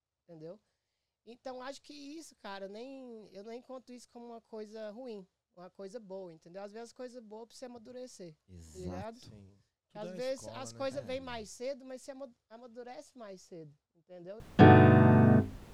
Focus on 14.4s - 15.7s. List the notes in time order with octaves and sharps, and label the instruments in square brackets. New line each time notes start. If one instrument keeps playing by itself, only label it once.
[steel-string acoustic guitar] G2 B2 D3 A3 D#4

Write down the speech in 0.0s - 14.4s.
Entendeu? Então, acho que isso, cara, nem, eu nem conto isso como uma coisa ruim. Uma coisa boa, entendeu? Às vezes, coisa boa para você amadurecer. ligado? Exato. Sim. Às é vezes escola, as né? coisas É. vêm mais cedo, mas você ama- amadurece mais cedo, entendeu?